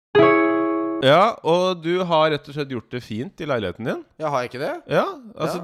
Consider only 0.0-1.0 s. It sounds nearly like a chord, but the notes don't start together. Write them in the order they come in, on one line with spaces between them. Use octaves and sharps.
G#4 E4 C#5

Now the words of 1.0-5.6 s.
Ja, og du har rett og slett gjort det fint i leiligheten din. Ja, har jeg ikke det? Ja, altså Ja.